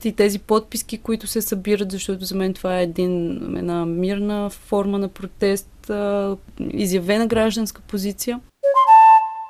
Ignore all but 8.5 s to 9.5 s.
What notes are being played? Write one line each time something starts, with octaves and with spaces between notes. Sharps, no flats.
C#5
C6
A5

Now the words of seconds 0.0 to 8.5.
и тези подписки, които се събират, защото за мен това е един, една мирна форма на протест, изявена гражданска позиция,